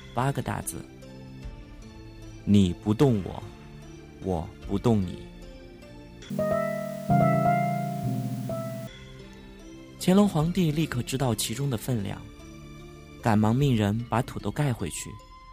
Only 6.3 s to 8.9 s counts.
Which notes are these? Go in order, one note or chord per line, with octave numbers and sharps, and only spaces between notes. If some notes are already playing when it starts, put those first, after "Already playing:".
Already playing: D3 G3 A#3
D#5
E5
C#3 E3 G3 F5
E5
E5
F5
B2 G#3 C4
E5